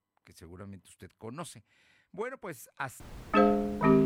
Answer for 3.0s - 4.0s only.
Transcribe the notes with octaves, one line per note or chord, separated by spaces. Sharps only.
G#3 D4 G#4 C5 F5
D#3 G#3 C4 G4